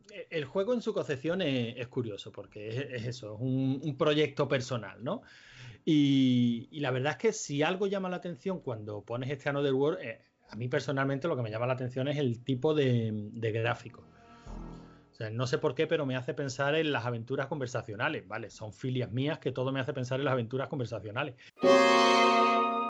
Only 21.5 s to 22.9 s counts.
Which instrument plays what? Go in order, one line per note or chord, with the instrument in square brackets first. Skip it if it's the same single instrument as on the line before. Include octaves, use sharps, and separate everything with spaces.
[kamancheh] A#3 D#6 [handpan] C4 G4 C#5 [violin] F#4 C5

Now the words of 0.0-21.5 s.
el, juego en su concepción es, curioso, porque es, es eso, es un, proyecto personal, ¿no? Y, y la verdad es que si algo llama la atención cuando pones este Another World, eh, a mí personalmente lo que me llama la atención es el tipo de, de gráfico. O sea, no sé por qué, pero me hace pensar en las aventuras conversacionales, ¿vale? Son filias mías que todo me hace pensar en las aventuras conversacionales.